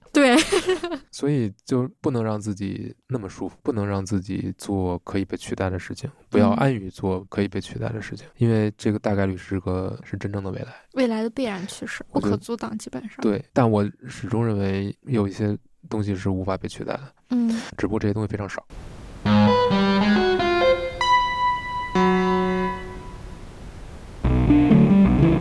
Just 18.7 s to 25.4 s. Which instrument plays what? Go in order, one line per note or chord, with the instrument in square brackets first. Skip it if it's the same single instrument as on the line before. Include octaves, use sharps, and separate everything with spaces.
[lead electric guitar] G#2
B4
G3
G#3
F#4
F4
C5
[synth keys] B5
[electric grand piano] F#3
[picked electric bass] B1
B1 D4
D3 F#3 A3
G3
B1
C#2 E3